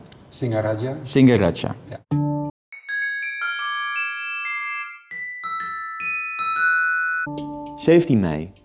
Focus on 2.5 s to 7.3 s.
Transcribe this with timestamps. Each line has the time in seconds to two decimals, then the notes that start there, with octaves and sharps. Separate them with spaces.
2.72 C#7
2.89 G#6
3.02 C#7
3.23 D7
3.42 F6
3.59 D6
3.96 E7
4.45 C7
4.61 C7
5.11 B6
5.44 E6
5.60 A6
6.00 D#7
6.39 E6
6.56 F#6